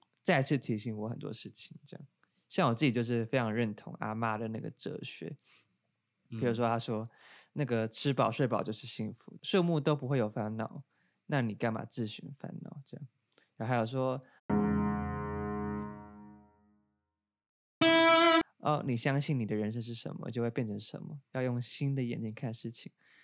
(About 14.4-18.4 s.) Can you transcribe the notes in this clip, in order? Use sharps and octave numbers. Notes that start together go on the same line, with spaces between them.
E2 G#2 C#3
E4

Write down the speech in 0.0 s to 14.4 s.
再次提醒我很多事情。这样，像我自己就是非常认同阿妈的那个哲学，比如说他说那个吃饱睡饱就是幸福，树木都不会有烦恼，那你干嘛自寻烦恼？这样，然后还有说。